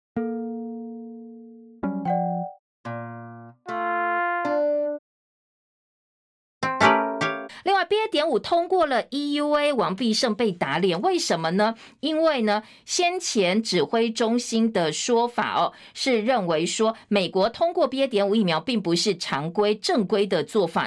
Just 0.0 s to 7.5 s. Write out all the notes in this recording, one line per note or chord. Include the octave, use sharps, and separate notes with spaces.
A#3 A4
F#3 G3 C#4
F3 D5 F#5 G5
A#2
A3 F4
D4
C4
A3 C#4 G4 A#4 B4
G4 C#5 F5